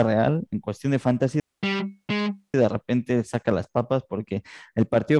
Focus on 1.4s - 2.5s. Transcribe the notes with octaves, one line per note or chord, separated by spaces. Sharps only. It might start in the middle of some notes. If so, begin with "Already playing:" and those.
G3
G#3